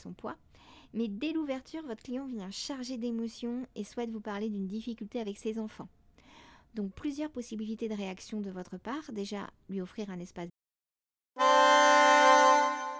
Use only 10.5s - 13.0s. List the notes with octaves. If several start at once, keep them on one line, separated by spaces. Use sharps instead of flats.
C4 D4 C5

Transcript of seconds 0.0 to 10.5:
son poids. Mais dès l'ouverture, votre client vient chargé d'émotions et souhaite vous parler d'une difficulté avec ses enfants. Donc plusieurs possibilités de réaction de votre part. Déjà, lui offrir un espace